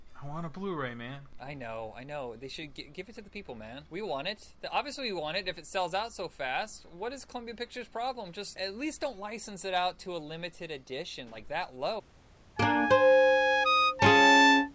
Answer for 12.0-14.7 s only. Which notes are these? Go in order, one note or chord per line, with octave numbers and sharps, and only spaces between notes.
A#3 D4 G#5
C5
D#6
C#4 F4 G#4 A5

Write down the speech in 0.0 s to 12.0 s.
I want a Blu-ray, man. I know, I know. They should gi- give it to the people, man. We want it. Obviously, we want it. If it sells out so fast, what is Columbia Pictures' problem? Just at least don't license it out to a limited edition like that low.